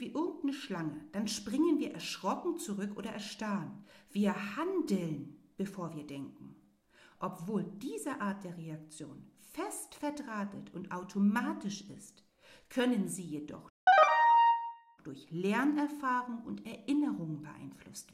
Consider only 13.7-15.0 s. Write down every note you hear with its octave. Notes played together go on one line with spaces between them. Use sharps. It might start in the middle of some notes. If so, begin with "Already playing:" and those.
F#5
G5
D#5
D6
A#5